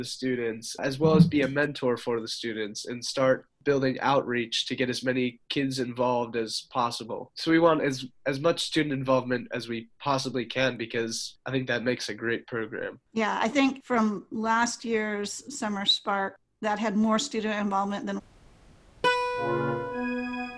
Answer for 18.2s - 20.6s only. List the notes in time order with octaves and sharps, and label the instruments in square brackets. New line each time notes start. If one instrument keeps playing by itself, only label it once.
[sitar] B4
[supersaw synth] A#2 C#3 F4
B3 G#6 D#7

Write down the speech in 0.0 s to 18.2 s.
students, as well as be a mentor for the students and start building outreach to get as many kids involved as possible. So we want as as much student involvement as we possibly can because I think that makes a great program. Yeah, I think from last year's Summer Spark that had more student involvement than